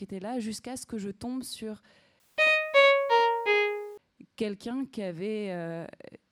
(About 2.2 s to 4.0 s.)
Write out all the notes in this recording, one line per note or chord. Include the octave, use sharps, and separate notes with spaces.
D#5
C#5
A#4
G#4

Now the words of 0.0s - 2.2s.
étaient là jusqu'à ce que je tombe sur